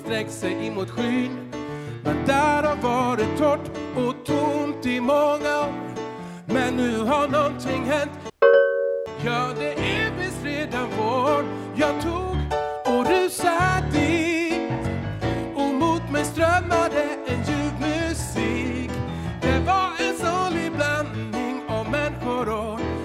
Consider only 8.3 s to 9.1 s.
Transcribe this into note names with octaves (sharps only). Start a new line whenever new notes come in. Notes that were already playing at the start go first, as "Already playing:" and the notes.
G4 A#4 C#5
C#5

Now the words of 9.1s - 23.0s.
ja det är visst redan vår. Jag tog och rusade dit och mot mig strömmade